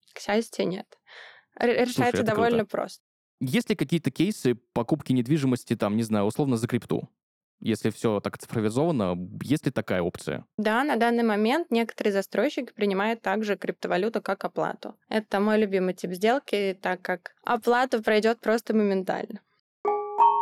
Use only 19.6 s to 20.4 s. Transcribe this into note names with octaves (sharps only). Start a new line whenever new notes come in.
G#4 G#5
A5 A#5 C#6